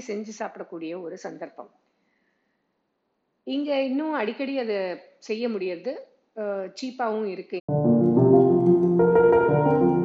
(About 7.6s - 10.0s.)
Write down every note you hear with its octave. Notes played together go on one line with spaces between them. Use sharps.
D3
A#2
F3
C3
F4
F3
F3
F3
A#4
A#4
A#4
D3
C4
F3